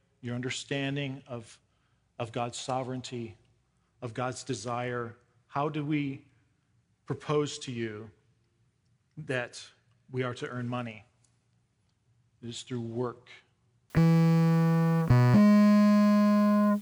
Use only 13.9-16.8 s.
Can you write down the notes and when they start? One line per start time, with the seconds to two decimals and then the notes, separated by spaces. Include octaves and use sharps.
13.97 E3
15.10 B2
15.34 G#3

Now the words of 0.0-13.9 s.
your understanding of, of God's sovereignty, of God's desire. How do we propose to you that we are to earn money? It is through work,